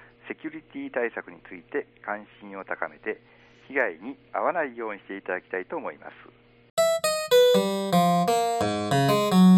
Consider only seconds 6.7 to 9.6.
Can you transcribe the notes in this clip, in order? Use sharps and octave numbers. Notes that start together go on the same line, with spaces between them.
E5
D#5
B4
G3
F3
A#3
G#2
C#3
G#3
F#3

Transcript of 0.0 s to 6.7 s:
セキュリティ対策について関心を高めて、被害に遭わないようにしていただきたいと思います。